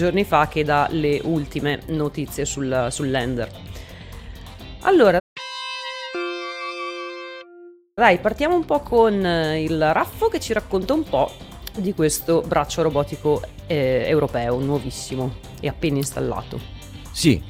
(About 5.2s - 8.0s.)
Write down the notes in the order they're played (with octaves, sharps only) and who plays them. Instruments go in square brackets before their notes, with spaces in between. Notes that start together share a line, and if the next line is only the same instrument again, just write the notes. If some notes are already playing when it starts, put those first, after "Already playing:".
[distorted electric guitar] C5 [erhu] B5
[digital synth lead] F4 [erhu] D6